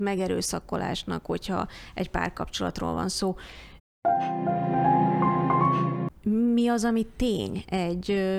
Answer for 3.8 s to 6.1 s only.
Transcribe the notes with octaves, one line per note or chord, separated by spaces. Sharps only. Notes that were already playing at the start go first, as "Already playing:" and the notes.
F5
C#3 E3 G3 C4 F4 G5
F5
G5
G#5
C6
C6
C#6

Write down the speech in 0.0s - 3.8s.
megerőszakolásnak, hogyha egy párkapcsolatról van szó.